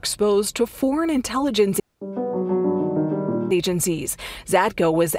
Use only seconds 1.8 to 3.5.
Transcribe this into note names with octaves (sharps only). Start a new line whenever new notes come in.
G3
B3
F#3
F#3
G2
D#3
D#3
G3
A#2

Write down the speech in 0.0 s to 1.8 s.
exposed to foreign intelligence